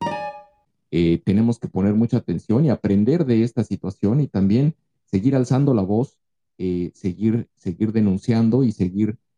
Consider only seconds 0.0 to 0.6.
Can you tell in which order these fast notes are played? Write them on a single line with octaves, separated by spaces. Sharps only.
A#5 D5 G#5